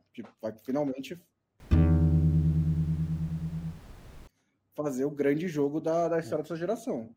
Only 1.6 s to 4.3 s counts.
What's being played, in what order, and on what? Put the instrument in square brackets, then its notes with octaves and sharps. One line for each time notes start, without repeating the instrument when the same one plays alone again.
[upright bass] E2 D#3